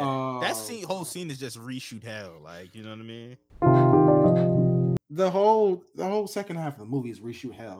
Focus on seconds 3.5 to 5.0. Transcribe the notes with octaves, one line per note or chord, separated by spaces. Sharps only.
C3 D#3 F4
C3 D#3 G4
D5
C3 F3 D#5
C3 F3